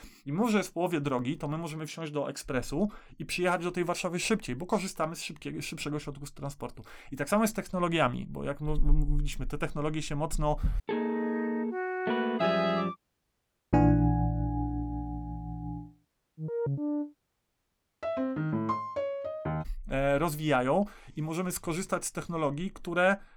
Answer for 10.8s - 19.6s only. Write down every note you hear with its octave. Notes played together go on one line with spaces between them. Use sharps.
A#3 D#4 G#4 A4
F#4
A3 A#3 B4
F#2 F3 G3 G#4 E5 G#5
D6
A#1 A#2 E3 D4 F#5 G#5
D#3
A#4
C#3
D4
E5
C4
D#3
A2
C6
C#5
D#5
D#2